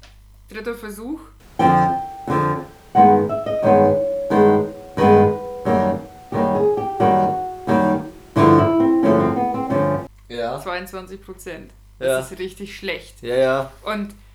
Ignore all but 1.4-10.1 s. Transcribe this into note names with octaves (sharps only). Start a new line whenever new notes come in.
F2 D3 F3 G5
F2 D3 F3
G2 D#3 G#3 B3 F#5
E5
D#5
G2 D#3 G#3 B3 C#5
G2 D#3 G#3 B3
G2 D#3 G#3 B3 B4
F#2 D#3 G3 A#3
F#2 D#3 G3 A#3 G4
G#4
G4
F#2 D#3 G3 A#3 F#4
F#2 D#3 G3 A#3
G2 D3 F3 A3 E4
E4
C4
G2 D3 F3 A3 C#4
C4
B3
C4
G2 D3 F3 A3 C#4